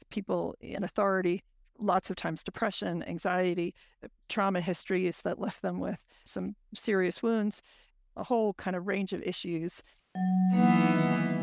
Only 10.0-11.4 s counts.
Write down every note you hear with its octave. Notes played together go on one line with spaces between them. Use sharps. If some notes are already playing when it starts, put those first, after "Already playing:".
F#3
E3 A#3 B3 D#4 F#5
D#3 A#3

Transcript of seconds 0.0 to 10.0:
people in authority lots of times depression, anxiety, uh, trauma histories that left them with some serious wounds, a whole kind of range of issues,